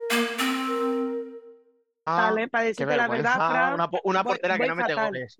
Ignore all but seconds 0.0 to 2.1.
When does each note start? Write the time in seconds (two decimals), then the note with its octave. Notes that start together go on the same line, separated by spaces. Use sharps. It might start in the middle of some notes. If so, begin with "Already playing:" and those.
Already playing: A#4
0.11 A#3
0.39 C4
0.68 A#4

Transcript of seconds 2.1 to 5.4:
fatal, ¿eh? Para Qué decirte la vergüenza. verdad, Fran. Una, una voy- portera que voy no mete fatal. goles.